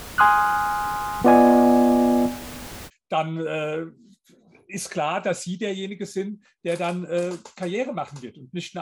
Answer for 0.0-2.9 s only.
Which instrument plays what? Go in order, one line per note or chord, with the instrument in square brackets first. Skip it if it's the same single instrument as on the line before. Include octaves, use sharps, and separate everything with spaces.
[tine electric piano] G#5 C6 D#6 F6 F#6
B3 F4 D5 D#5 G#5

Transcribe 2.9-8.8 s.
dann äh, ist klar, dass Sie derjenige sind, der dann äh, Karriere machen wird und nicht ein